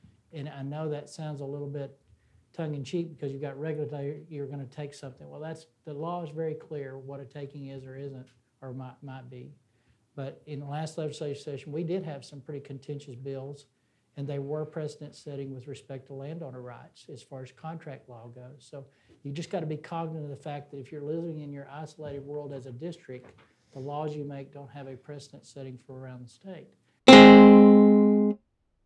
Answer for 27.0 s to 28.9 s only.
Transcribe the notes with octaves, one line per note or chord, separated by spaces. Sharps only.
G#3 C4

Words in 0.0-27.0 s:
And I know that sounds a little bit tongue-in-cheek because you've got regulatory, you're going to take something. Well, that's, the law is very clear what a taking is or isn't, or might, might be. But in the last legislative session, we did have some pretty contentious bills, and they were precedent-setting with respect to landowner rights as far as contract law goes. So you just got to be cognizant of the fact that if you're living in your isolated world as a district, the laws you make don't have a precedent setting for around the state.